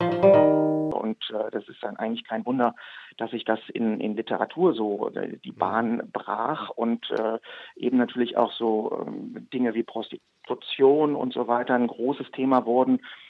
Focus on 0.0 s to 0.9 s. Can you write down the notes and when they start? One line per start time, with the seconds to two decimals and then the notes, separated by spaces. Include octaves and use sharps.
0.01 F3
0.12 F3
0.23 G3
0.34 D#3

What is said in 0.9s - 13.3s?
Und äh, das ist dann eigentlich kein Wunder, dass sich das in, in Literatur so äh, die Bahn brach und äh, eben natürlich auch so äh, Dinge wie Prostitution und so weiter ein großes Thema wurden.